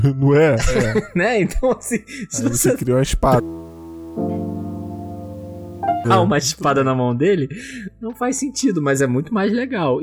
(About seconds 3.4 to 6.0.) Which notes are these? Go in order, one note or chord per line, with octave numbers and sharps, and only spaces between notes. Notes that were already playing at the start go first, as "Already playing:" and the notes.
Already playing: E2 E3
G2 F3 A3
G5
F5